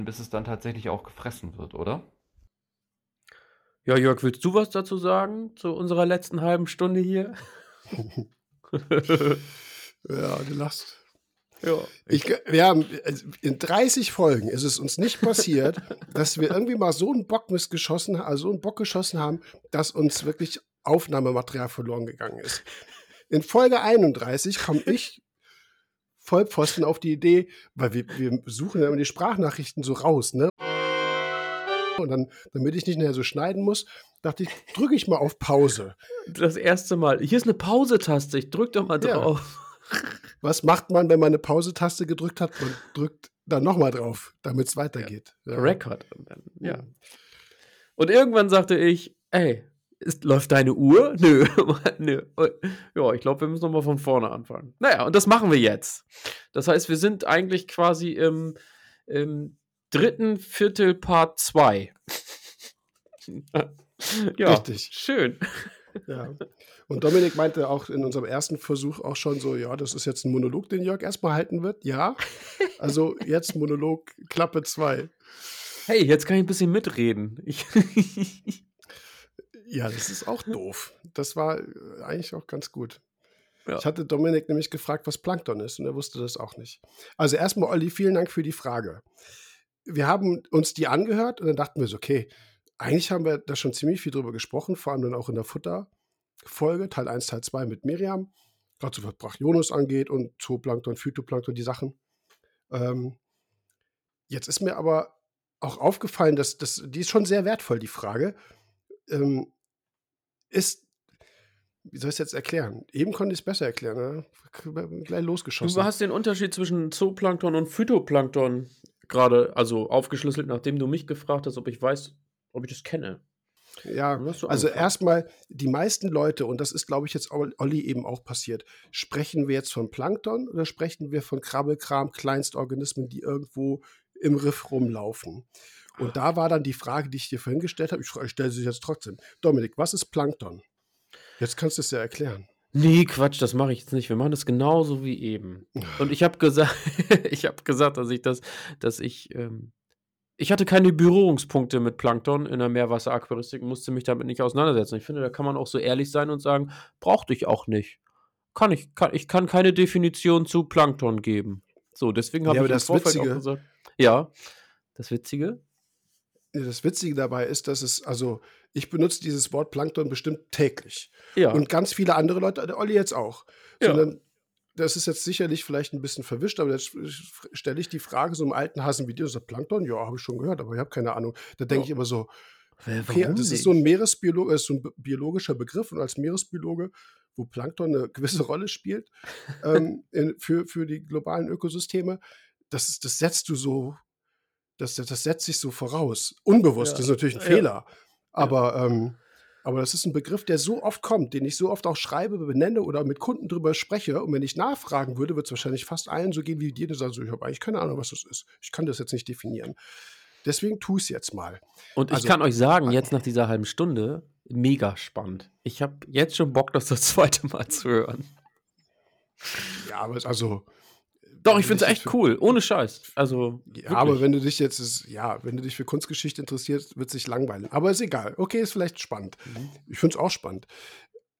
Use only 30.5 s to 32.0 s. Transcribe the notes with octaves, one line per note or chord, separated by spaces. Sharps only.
D#3 C4 F#4 A#4 C5
E5
G4 G#4 D5 G5